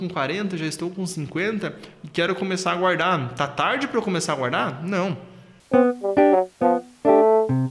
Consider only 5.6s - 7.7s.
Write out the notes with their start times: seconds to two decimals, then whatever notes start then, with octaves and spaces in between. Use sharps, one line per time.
5.73 B3 C4
6.03 G3
6.17 D4 G4
6.32 F#3
6.61 F3 B3
7.05 A3 D4 G4
7.49 C3